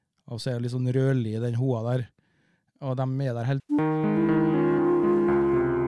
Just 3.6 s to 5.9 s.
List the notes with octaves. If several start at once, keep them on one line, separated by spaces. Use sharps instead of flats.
D4
D#3 D#4
G#3
E4
D#3
C#4 F4
D#3
G#3
C#2
C3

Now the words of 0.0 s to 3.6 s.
Og så er det litt sånn rødlig, den hoa der. Og de er der hele